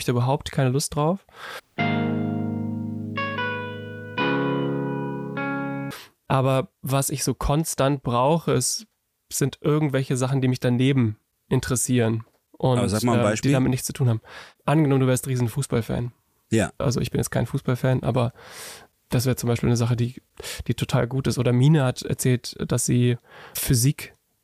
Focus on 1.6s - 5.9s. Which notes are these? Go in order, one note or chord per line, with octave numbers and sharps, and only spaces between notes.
G#2 D#3 A#3 F5
C#5
B4
C#2 C#3 F3 B4
C#4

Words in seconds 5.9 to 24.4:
Aber was ich so konstant brauche, ist, sind irgendwelche Sachen, die mich daneben interessieren und Aber sag mal ein Beispiel. die damit nichts zu tun haben. Angenommen, du wärst riesen Fußballfan. Ja. Also ich bin jetzt kein Fußballfan, aber das wäre zum Beispiel eine Sache, die, die total gut ist. Oder Mine hat erzählt, dass sie Physik